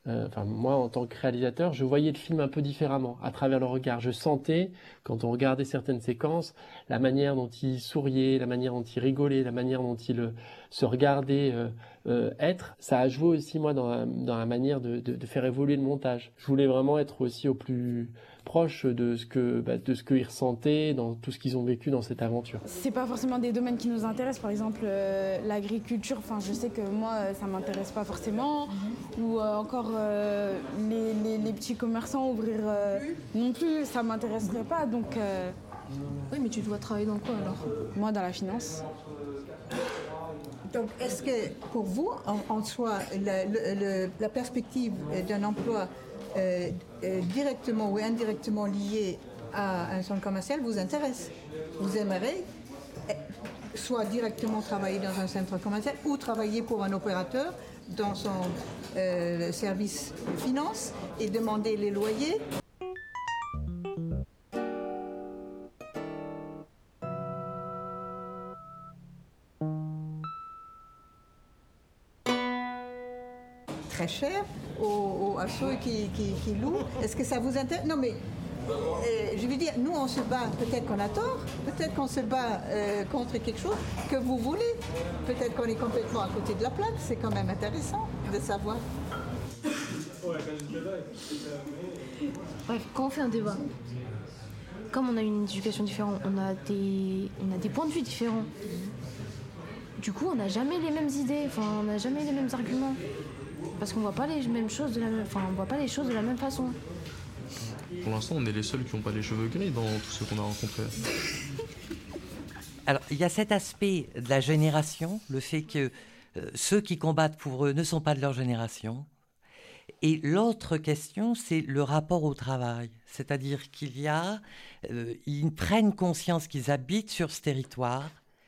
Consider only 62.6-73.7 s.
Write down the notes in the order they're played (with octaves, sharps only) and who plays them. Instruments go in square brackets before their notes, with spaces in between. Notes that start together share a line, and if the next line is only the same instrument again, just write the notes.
[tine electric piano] F#4
A6
B5
A#5
D6
D2
F3
G4
E3
C2
[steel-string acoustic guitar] G3 A#3 D4 F#4 G#4
D#5
D#3 G3 D4 E4 A4 C#5
[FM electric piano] A2 C#3 F3 [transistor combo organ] F#3 B4 [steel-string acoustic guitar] E5 [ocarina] E6
[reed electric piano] D#3
E6
[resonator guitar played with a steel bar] B3 B4